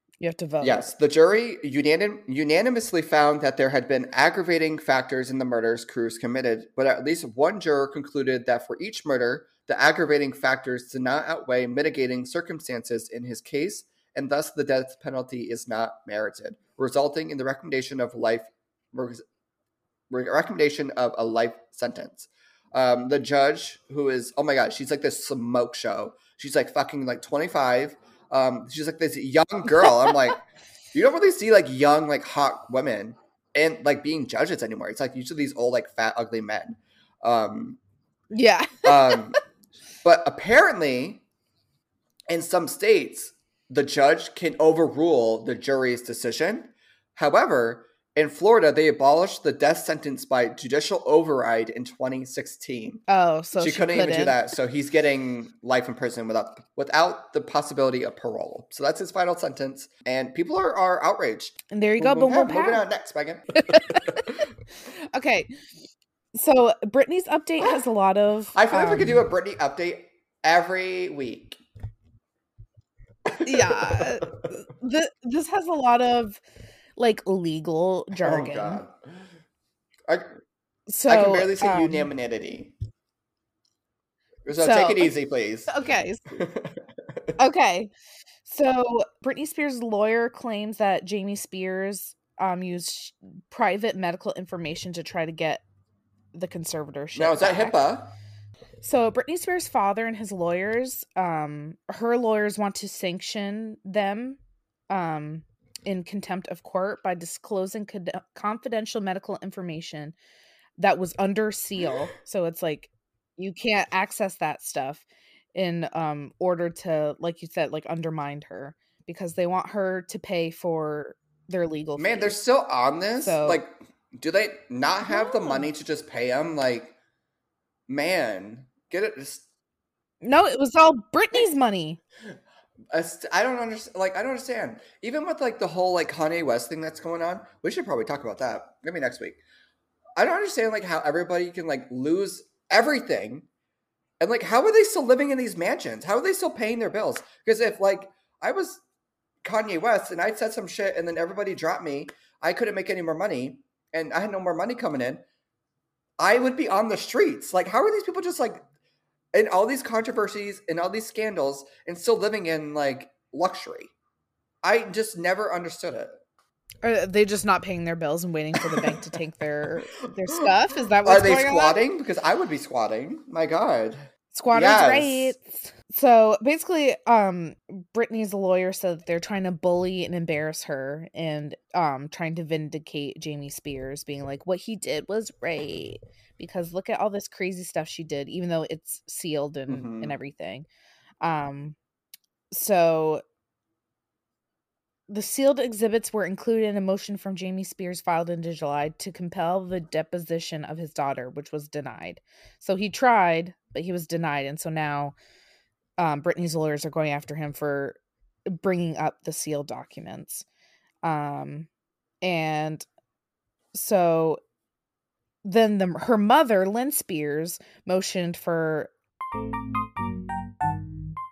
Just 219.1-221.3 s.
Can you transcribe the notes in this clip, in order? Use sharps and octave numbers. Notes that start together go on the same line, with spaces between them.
C6
A1 A2 A3 C4 A#5 D6
A#5 D6
C6 D#6
A1 G2 F#3 A#3 A#5 D6
G5 A#5
A1 G2 D#3 F#5 A5
C6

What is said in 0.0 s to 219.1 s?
You have to vote. Yes, the jury unanim- unanimously found that there had been aggravating factors in the murders Cruz committed, but at least one juror concluded that for each murder, the aggravating factors did not outweigh mitigating circumstances in his case, and thus the death penalty is not merited, resulting in the recommendation of life re- recommendation of a life sentence. Um, the judge, who is oh my god, she's like this smoke show. She's like fucking like twenty five. Um, she's like this young girl. I'm like, you don't really see like young like hot women and like being judges anymore. It's like usually these old like fat ugly men. Um, Yeah. um, but apparently, in some states, the judge can overrule the jury's decision. However, in Florida, they abolished the death sentence by judicial override in 2016. Oh, so she, couldn't, even do that, so he's getting life in prison without without the possibility of parole. So that's his final sentence, and people are, are outraged. And there you go. Boom, boom, Moving on next, Megan. Okay. So Britney's update has a lot of. I feel like we could um, do a Britney update every week. yeah. The, this has a lot of like legal jargon. Oh god. I, So I can barely say um, unanimity. So, so- take it easy, please. Okay. Okay. So Britney Spears' lawyer claims that Jamie Spears um used sh- private medical information to try to get the conservatorship. now is that back. HIPAA? So Britney Spears' father and his lawyers, um, her lawyers want to sanction them, um, in contempt of court by disclosing cod- confidential medical information that was under seal. So it's like you can't access that stuff in um order to, like you said, like undermine her because they want her to pay for their legal. Man, they're still on this. So- like, do they not have the money to just pay them? Like, man, get it. Just, no, it was all Britney's money. I don't understand. Like, I don't understand. Even with like the whole like Kanye West thing that's going on, we should probably talk about that. Maybe next week. I don't understand like how everybody can like lose everything, and like how are they still living in these mansions? How are they still paying their bills? Because if like I was Kanye West and I said some shit and then everybody dropped me, I couldn't make any more money, and I had no more money coming in. I would be on the streets. Like, how are these people just like in all these controversies and all these scandals and still living in like luxury? I just never understood it. Are they just not paying their bills and waiting for the bank to take their their stuff? Is that Are what's they going on? squatting? Because I would be squatting. My God. Squatters' Yes. rights. So basically, um, Britney's a lawyer said that they're trying to bully and embarrass her, and um, trying to vindicate Jamie Spears, being like, "What he did was right," because look at all this crazy stuff she did, even though it's sealed and Mhm. and everything. Um, so the sealed exhibits were included in a motion from Jamie Spears filed in July to compel the deposition of his daughter, which was denied. So he tried, he was denied, and so now um, Britney's lawyers are going after him for bringing up the sealed documents. Um, and so then the her mother, Lynne Spears, motioned for